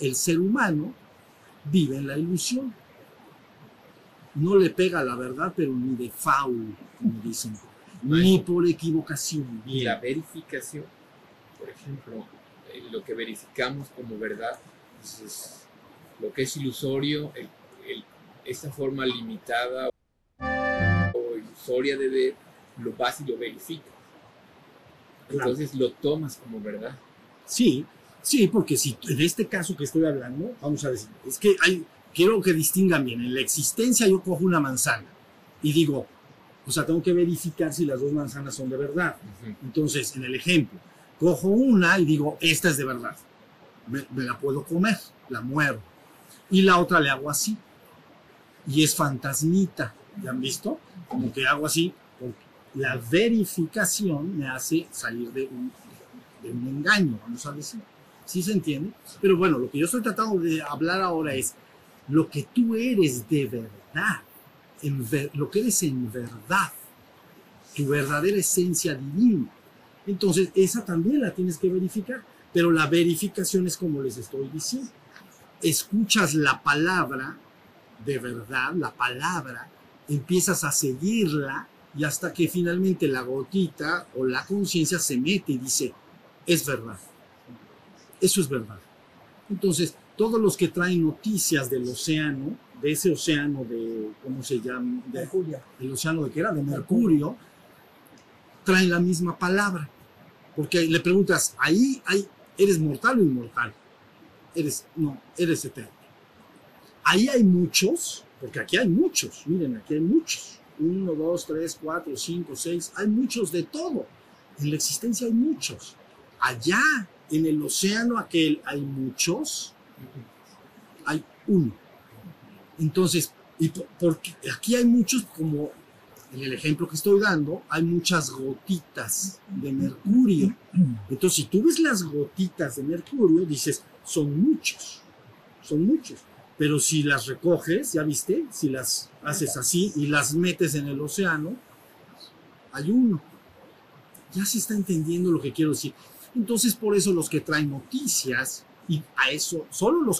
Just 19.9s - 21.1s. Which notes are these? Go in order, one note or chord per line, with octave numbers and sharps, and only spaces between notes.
D2 C4 D5
G1 F3